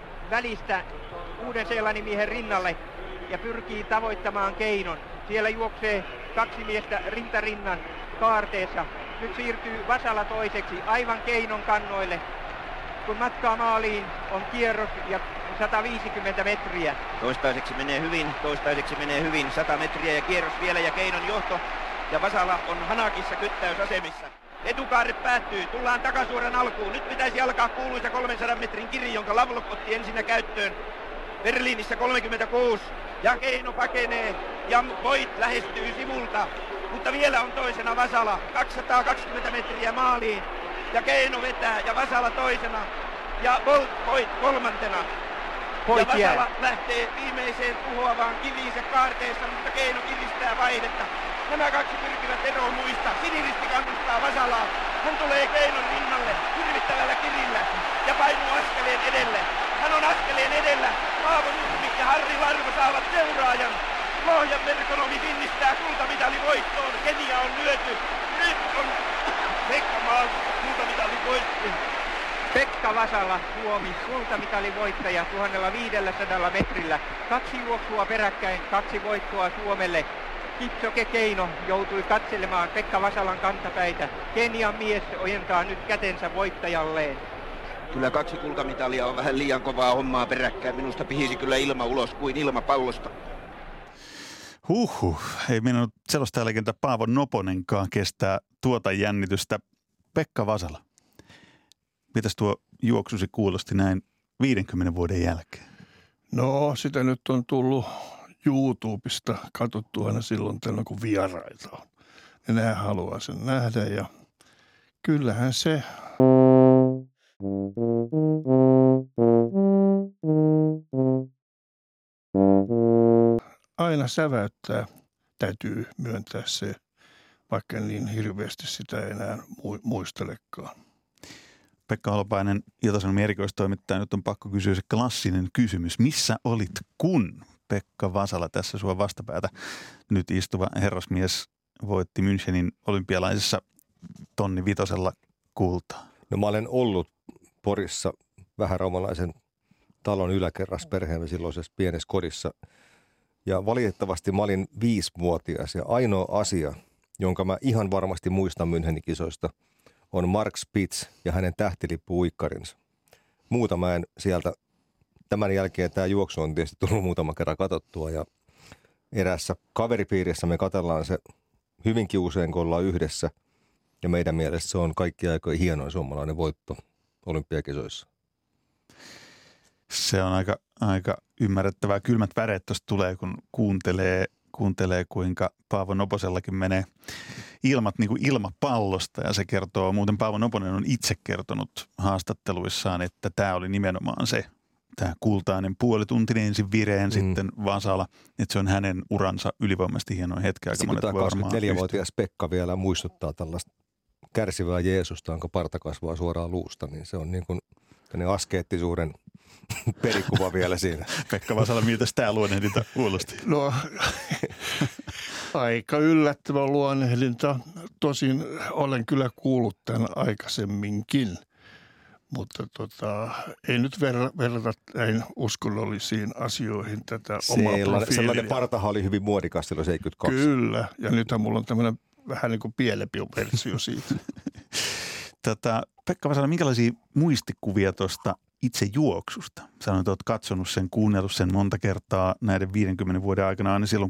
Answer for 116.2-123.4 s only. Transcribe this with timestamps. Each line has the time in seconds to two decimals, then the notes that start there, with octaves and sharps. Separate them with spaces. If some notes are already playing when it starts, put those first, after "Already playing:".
Already playing: C3
117.41 G2
117.77 A#2
118.12 D#3
118.47 C3
119.18 A#2
119.53 G3
120.24 D#3
120.93 C3
122.35 G2
122.70 A#2